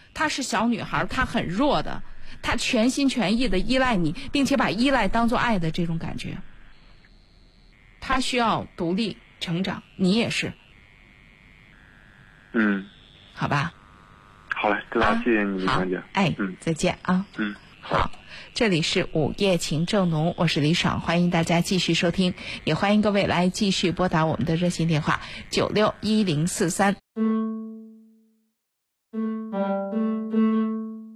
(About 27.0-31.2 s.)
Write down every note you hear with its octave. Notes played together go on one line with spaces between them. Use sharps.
A3
A3
G3
A3
A3